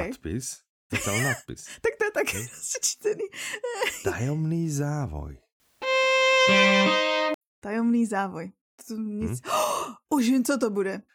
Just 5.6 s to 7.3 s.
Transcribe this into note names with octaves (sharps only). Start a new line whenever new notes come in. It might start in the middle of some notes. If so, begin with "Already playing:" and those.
C5
G3
D#4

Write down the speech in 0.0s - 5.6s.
nadpis, zatiaľ nadpis. Tak to je taky čtený. Tajomný závoj.